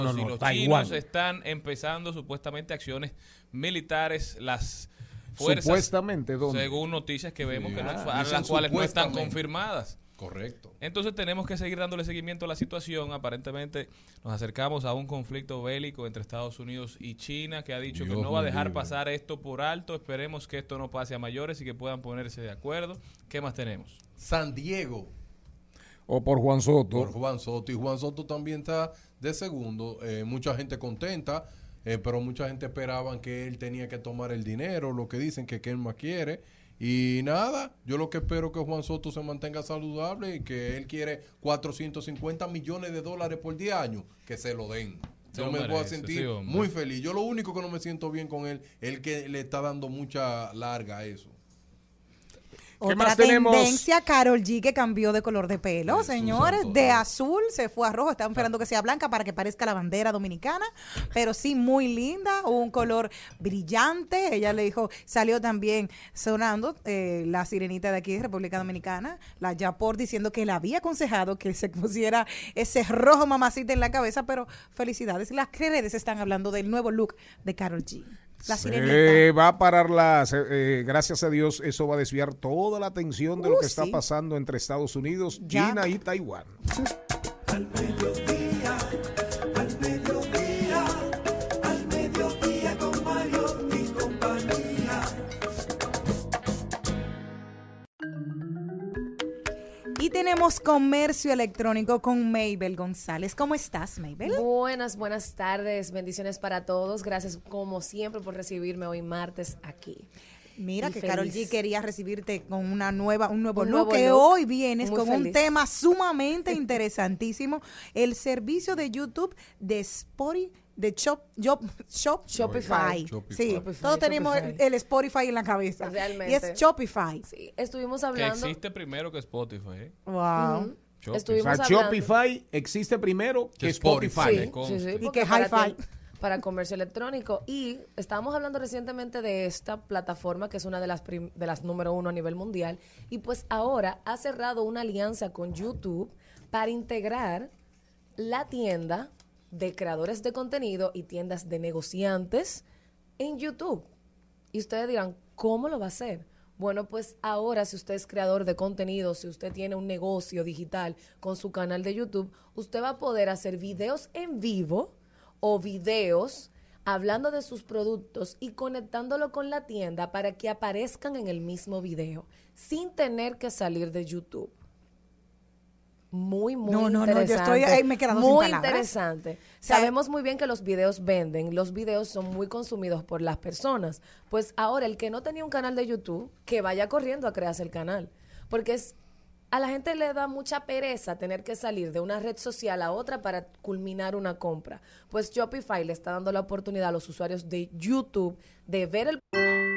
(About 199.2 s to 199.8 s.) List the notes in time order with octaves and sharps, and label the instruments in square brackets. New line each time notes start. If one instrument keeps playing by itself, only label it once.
[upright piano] G3 [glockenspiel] C#6 G6 B6 E7